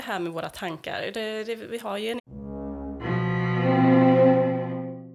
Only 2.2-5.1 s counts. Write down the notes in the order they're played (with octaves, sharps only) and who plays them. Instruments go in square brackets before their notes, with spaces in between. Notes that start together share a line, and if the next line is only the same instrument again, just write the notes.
[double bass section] C#2
[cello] B2 F3
[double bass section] C4